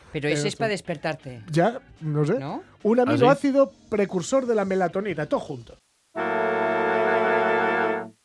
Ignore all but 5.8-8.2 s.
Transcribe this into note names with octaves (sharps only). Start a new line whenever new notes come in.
A2 F#3 A#3 E4 A4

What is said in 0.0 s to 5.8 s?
Pero eh, ese es esto- para despertarte. Ya, no sé. ¿No? Un ¿Ah, aminoácido precursor de la melatonina, todo junto.